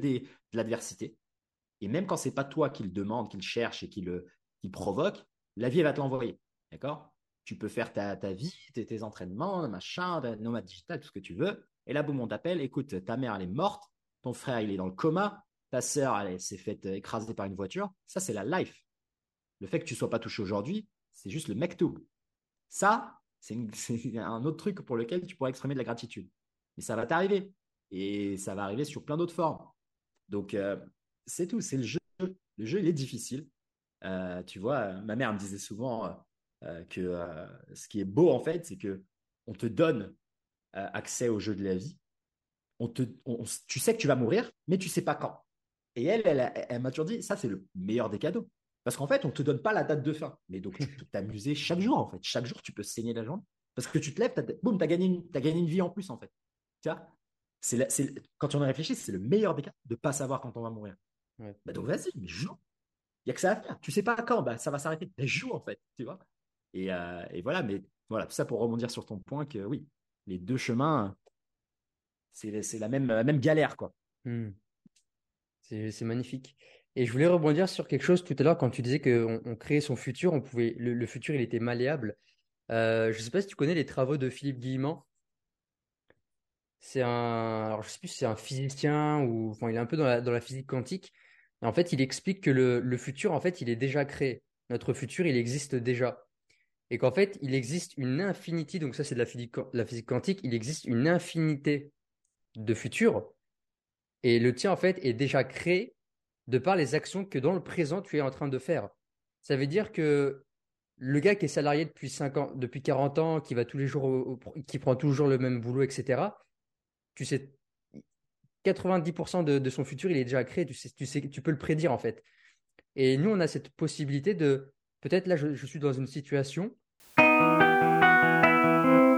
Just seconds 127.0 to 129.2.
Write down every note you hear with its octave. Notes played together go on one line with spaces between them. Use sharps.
B3 D#4 D#5
E3
B3 G4 G5
E3
B3 F#4 F#5
E3
B3 E4 E5
E3
C4